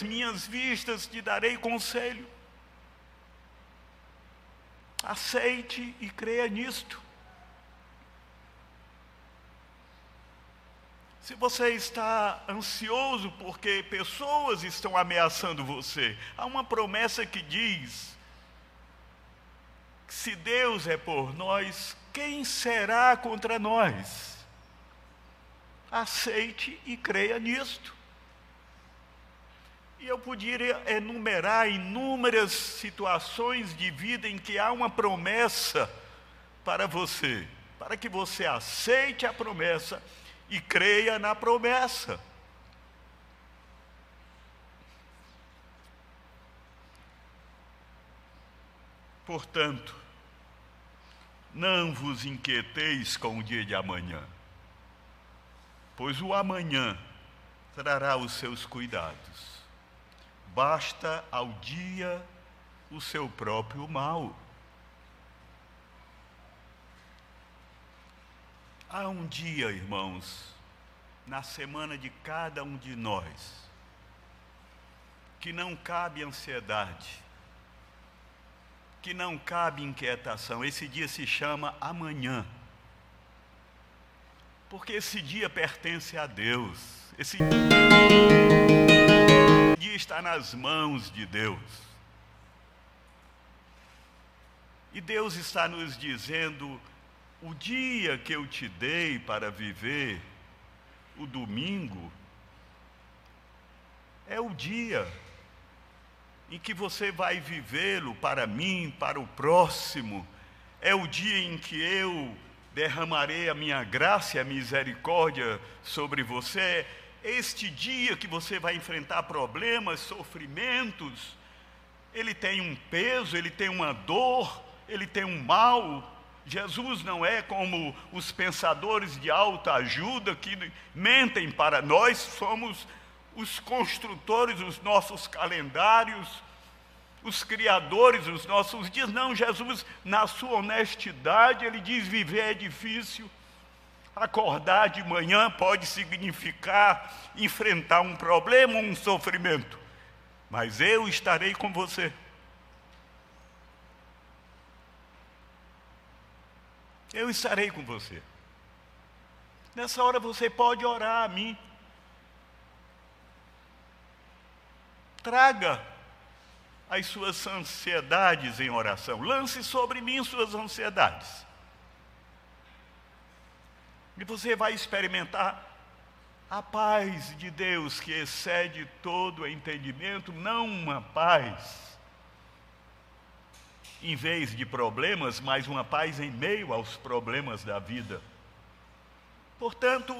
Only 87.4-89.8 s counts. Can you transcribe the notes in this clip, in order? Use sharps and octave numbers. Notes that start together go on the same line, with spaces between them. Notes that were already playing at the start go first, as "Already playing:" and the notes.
Already playing: D#3 C#5
A#3
G#3 F5
G#3 F5
G#3
D#3
D#3
D#3
G#3 D#5
G#3
D#3 C#5
D#3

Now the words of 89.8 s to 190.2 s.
dia está nas mãos de Deus. E Deus está nos dizendo: o dia que eu te dei para viver, o domingo, é o dia em que você vai vivê-lo para mim, para o próximo é o dia em que eu derramarei a minha graça e a misericórdia sobre você. Este dia que você vai enfrentar problemas, sofrimentos, ele tem um peso, ele tem uma dor, ele tem um mal. Jesus não é como os pensadores de alta ajuda que mentem para nós, somos os construtores dos nossos calendários, os criadores dos nossos dias. Não, Jesus, na sua honestidade, ele diz: viver é difícil. Acordar de manhã pode significar enfrentar um problema, um sofrimento, mas eu estarei com você. Eu estarei com você. Nessa hora você pode orar a mim. Traga as suas ansiedades em oração. Lance sobre mim suas ansiedades. E você vai experimentar a paz de Deus que excede todo entendimento, não uma paz em vez de problemas, mas uma paz em meio aos problemas da vida. Portanto,